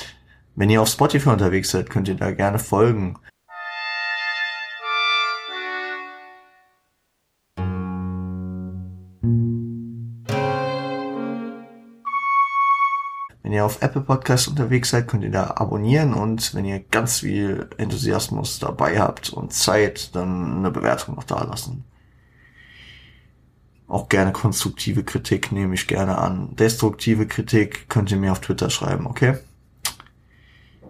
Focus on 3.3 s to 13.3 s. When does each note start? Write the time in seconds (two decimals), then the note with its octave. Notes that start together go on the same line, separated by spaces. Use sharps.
3.50 D#5 F5 A5
4.82 A4 E5 F5 D6
5.50 D4 F#4
7.57 F#2
9.23 A#2
10.29 C#3 C4 C5
11.14 A#3
12.06 C#6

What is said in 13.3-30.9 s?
Wenn ihr auf Apple Podcast unterwegs seid, könnt ihr da abonnieren und wenn ihr ganz viel Enthusiasmus dabei habt und Zeit, dann eine Bewertung noch da lassen. Auch gerne konstruktive Kritik nehme ich gerne an. Destruktive Kritik könnt ihr mir auf Twitter schreiben, okay?